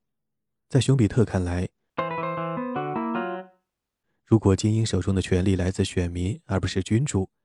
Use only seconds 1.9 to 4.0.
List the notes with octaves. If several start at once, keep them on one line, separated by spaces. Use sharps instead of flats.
E3 C5
B4
E3
C5
E3
B3
D3 F#4
A#3 E4
F#3 F4